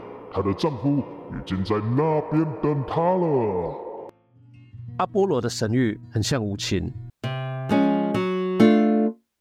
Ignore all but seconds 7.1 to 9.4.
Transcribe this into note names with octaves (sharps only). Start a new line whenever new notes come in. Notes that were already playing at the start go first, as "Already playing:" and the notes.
C3
F3 G#3 C#4
F#3
A3 D4 F4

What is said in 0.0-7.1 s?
她的丈夫。已经在那边等她了。阿波罗的神谕很像无情，